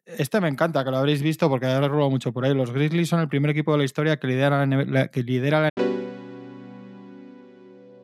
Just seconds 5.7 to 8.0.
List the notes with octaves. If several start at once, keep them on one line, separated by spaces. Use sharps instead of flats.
B2 G3 C#4 F#4 B4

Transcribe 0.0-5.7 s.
Este me encanta, que lo habréis visto porque ha robado mucho por ahí. Los Grizzlies son el primer equipo de la historia que lidera la que lidera la